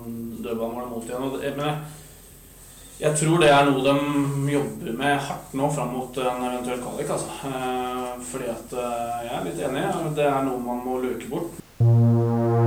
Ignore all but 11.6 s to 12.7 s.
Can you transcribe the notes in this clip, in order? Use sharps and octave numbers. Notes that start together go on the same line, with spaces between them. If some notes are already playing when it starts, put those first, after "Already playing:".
A#2